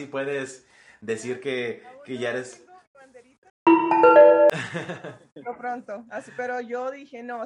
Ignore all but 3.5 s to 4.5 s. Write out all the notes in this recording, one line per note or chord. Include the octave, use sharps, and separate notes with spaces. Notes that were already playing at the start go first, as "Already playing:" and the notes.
E4 B5
A5
B4
D5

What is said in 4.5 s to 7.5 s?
pero pronto. Así, pero yo dije, no,